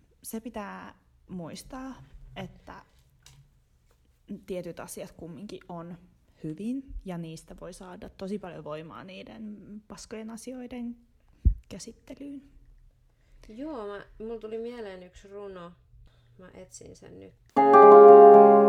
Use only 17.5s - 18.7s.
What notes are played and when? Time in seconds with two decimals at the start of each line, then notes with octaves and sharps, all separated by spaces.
17.56 C#3 G#4
17.73 G4
17.82 G#3
17.92 F4
18.08 C#3
18.34 G#3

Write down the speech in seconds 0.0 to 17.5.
se pitää muistaa, että tietyt asiat kumminkin on hyvin ja niistä voi saada tosi paljon voimaa niiden paskojen asioiden käsittelyyn. Joo, mä, mulla tuli mieleen yksi runo. Mä etsin sen nyt,